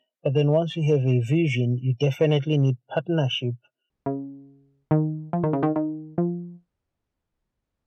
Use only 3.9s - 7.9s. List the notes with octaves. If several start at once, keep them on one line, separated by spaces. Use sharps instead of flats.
C#3
D#3
F3
D#3
C#3
D#3
D#3
F3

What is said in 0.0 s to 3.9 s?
But then once you have a vision, you definitely need partnership